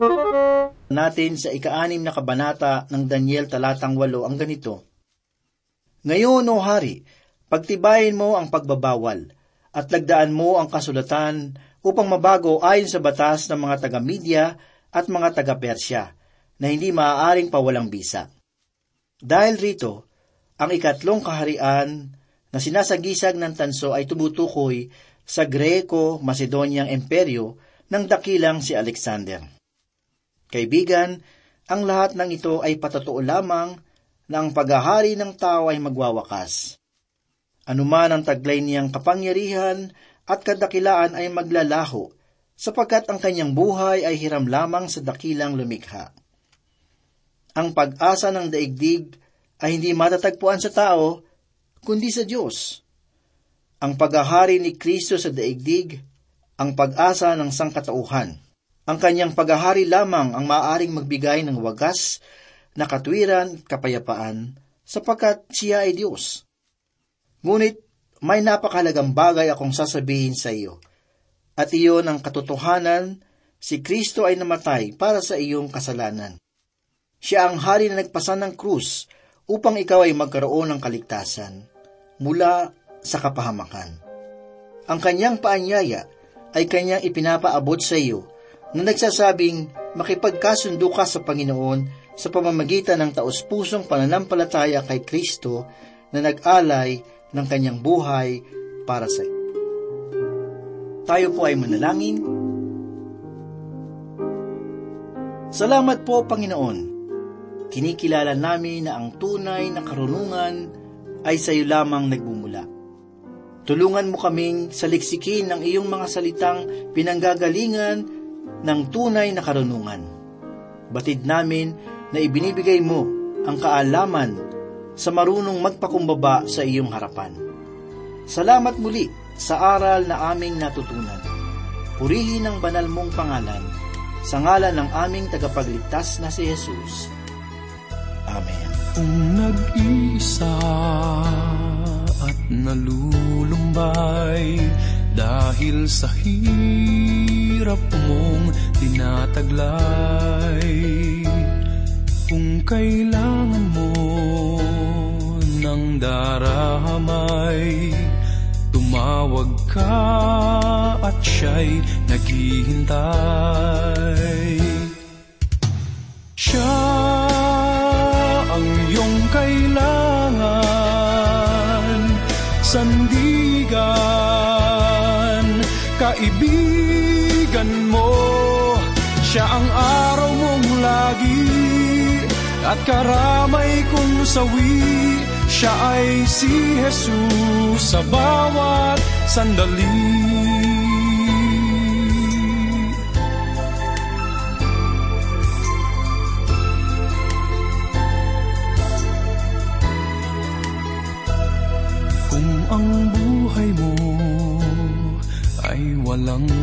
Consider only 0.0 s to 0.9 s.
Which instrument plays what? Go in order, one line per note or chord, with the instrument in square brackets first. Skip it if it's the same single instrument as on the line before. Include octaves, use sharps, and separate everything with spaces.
[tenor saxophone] A#3
F4
D4
G#4
C#4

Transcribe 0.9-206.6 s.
natin sa ikaanim na kabanata ng Daniel talatang walo ang ganito. Ngayon, o hari, pagtibayin mo ang pagbabawal at lagdaan mo ang kasulatan upang mabago ayon sa batas ng mga taga-Media at mga taga-Persya, na hindi maaaring pawalang bisa. Dahil rito, ang ikatlong kaharian na sinasagisag ng tanso ay tumutukoy sa Greco-Macedoniang Imperyo ng dakilang si Alexander. Kaibigan, ang lahat ng ito ay patotoo lamang na ang paghahari ng tao ay magwawakas. Anuman ang taglay niyang kapangyarihan at kadakilaan ay maglalaho, sapagkat ang kanyang buhay ay hiram lamang sa dakilang lumikha. Ang pag-asa ng daigdig ay hindi matatagpuan sa tao, kundi sa Diyos. Ang paghahari ni Kristo sa daigdig, ang pag-asa ng sangkatauhan. Ang kanyang paghahari lamang ang maaaring magbigay ng wagas na katwiran at kapayapaan sapagkat siya ay Diyos. Ngunit may napakalagang bagay akong sasabihin sa iyo. At iyon ang katotohanan, si Kristo ay namatay para sa iyong kasalanan. Siya ang hari na nagpasan ng krus upang ikaw ay magkaroon ng kaligtasan mula sa kapahamakan. Ang kanyang paanyaya ay kanyang ipinapaabot sa iyo na nagsasabing makipagkasundo ka sa Panginoon sa pamamagitan ng taus-pusong pananampalataya kay Kristo na nag-alay ng kanyang buhay para sa iyo. Tayo po ay manalangin. Salamat po, Panginoon. Kinikilala namin na ang tunay na karunungan ay sa iyo lamang nagmumula. Tulungan mo kaming saliksikin ng iyong mga salitang pinanggagalingan ng tunay na karunungan. Batid namin na ibinibigay mo ang kaalaman sa marunong magpakumbaba sa iyong harapan. Salamat muli sa aral na aming natutunan. Purihin ang banal mong pangalan sa ngalan ng aming tagapagligtas na si Jesus. Amen. Kung nag-iisa at nalulumbay dahil sa hirap mong tinataglay Kung kailangan mo ng daramay Tumawag ka at siya'y naghihintay. Siya ang iyong kailangan. Sandigan, kaibigan mo. Siya ang araw mong lagi At karamay kong sawi Siya ay si Jesus sa bawat sandali. Kung ang buhay mo ay walang